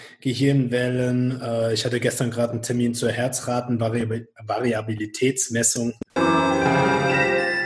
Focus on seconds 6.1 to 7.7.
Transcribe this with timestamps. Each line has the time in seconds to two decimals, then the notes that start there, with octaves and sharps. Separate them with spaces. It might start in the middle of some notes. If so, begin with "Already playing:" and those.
6.16 F#2 E3 C5 D6
6.50 G4
6.61 F2 C#3 G#4 G5
6.85 G3 F5
7.10 F4 G4 A#6 B6 E7
7.38 A6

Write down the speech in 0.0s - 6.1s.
Gehirnwellen. Äh, ich hatte gestern gerade einen Termin zur Herzratenvariabilitätsmessung,